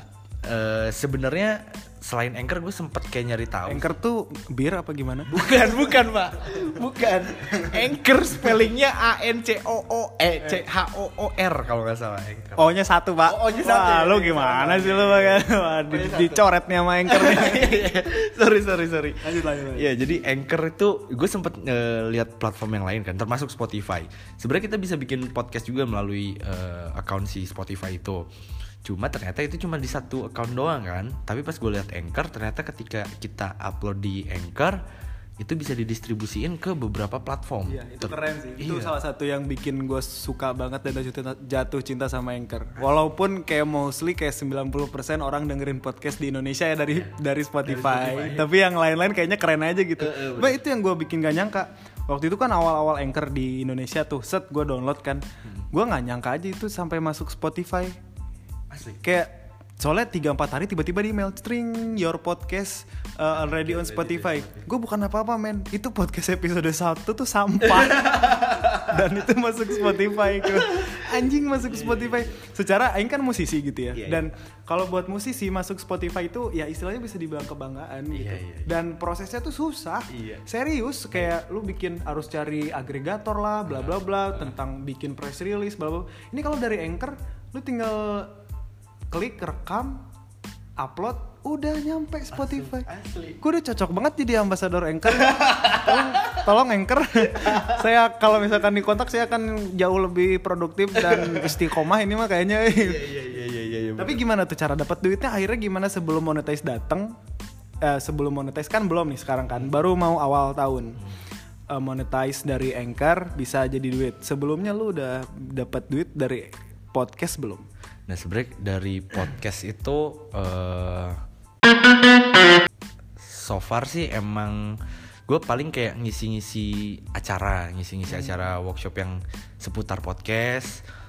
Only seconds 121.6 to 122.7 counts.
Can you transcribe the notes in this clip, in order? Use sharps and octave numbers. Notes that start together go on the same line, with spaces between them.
A#3
B3
B3
F#3
F3